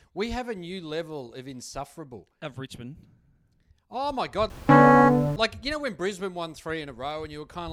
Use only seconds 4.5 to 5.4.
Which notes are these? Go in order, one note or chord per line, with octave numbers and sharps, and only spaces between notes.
D3 B3 C#4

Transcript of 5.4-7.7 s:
Like you know when Brisbane won three in a row, and you were kind of